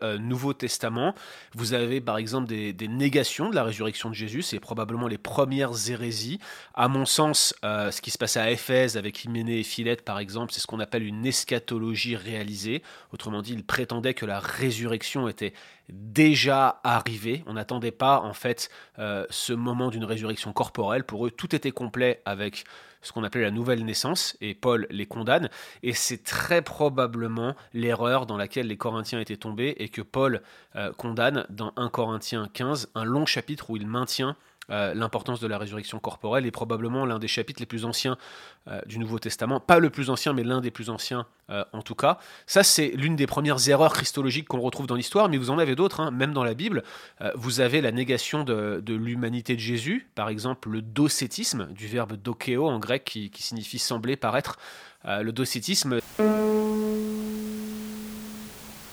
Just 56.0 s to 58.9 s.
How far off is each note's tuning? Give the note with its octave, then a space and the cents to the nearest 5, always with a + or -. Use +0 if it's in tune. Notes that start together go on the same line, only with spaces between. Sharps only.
A3 -45